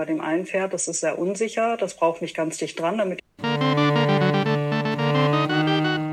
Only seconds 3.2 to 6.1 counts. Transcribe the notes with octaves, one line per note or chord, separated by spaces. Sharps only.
D3 A#3
C4
D4
A#3
G3
F#3
G3
D3 A3
A3
A3
D3 A#3
C4
D#4
D#3 F#4
G4
F#4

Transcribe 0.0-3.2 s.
Bei dem einen Pferd, das ist sehr unsicher, das braucht mich ganz dicht dran, damit